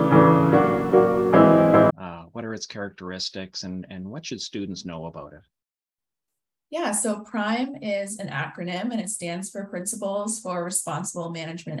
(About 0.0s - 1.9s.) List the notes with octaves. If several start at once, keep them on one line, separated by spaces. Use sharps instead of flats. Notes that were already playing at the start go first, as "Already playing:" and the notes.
Already playing: C#3 E3 A3 D4
C#3 E3 A3 D4
F#3 A#3 D4 F#4
F#3 A#3 D4 F#4
E3 G#3 C4 E4
E3 G#3 C4 E4